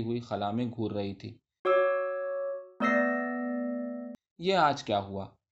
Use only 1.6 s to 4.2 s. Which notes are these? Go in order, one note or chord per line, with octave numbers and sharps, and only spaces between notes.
F#4 C#5 D6 E6
A3 B3 D5 E6 A#6 C7